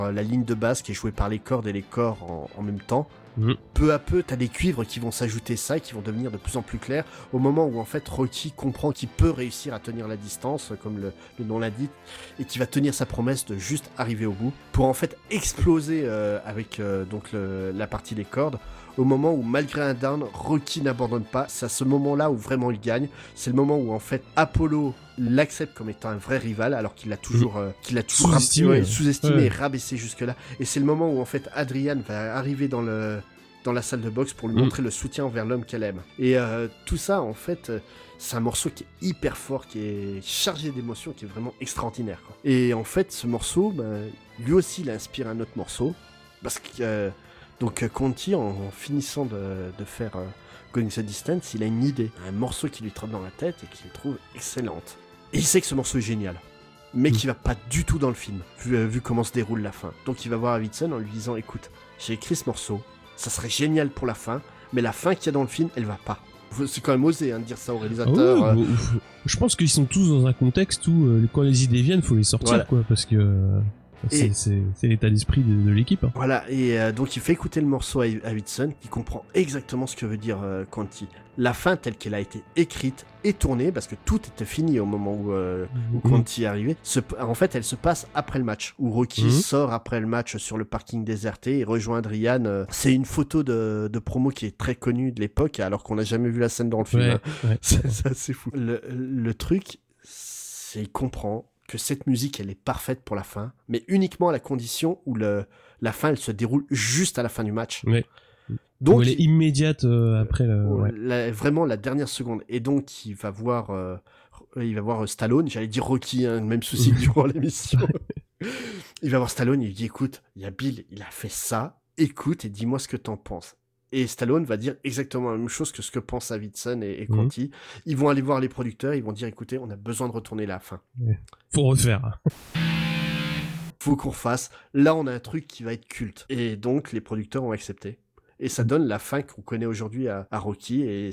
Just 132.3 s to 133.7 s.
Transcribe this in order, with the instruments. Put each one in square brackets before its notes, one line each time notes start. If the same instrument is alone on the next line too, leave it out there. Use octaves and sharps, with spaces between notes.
[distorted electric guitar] D2 [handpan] E3